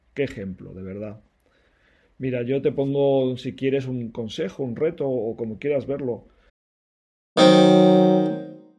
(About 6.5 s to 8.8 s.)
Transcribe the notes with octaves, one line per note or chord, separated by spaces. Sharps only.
D#3 F#3 C4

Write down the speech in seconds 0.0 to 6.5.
Qué ejemplo, de verdad. Mira, yo te pongo, si quieres, un consejo, un reto, o como quieras verlo,